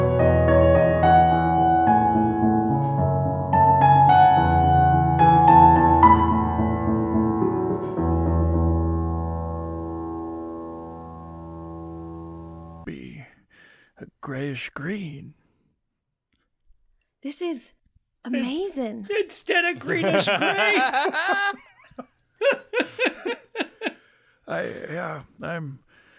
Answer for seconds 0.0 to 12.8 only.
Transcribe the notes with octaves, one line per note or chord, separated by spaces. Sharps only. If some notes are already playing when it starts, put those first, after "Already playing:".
Already playing: E2 B2 F#3 B4 C#5
E2 D#5
E2 C#5
E2 D#5
E3 F#5
E3
E3
A2 G#5
A2
A2
C#3
F#2
C#3
F#2 A5
C#3 G#5
C#3 F#5
E2
C#3
E3
E3 G#5
E2 A5
E2 A5
A2 B5
A2
A2
A2
A2
F#3
F#3
E2
E2
E2